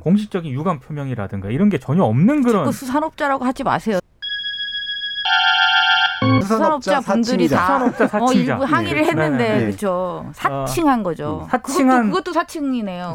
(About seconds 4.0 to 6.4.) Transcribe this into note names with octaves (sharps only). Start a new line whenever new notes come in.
G#6
F#5 G5 A5 F6 G6 G#6
A2 C4 C#6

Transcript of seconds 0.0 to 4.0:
공식적인 유감 표명이라든가 이런 게 전혀 없는 그런 자꾸 수산업자라고 하지 마세요.